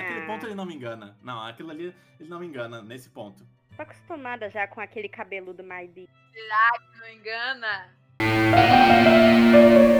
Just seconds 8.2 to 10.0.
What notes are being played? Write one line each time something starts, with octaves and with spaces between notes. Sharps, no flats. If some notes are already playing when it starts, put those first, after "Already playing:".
Already playing: A2
F5
A#2 F#5
B2 G5
A#2
F5
E5
D5
C#5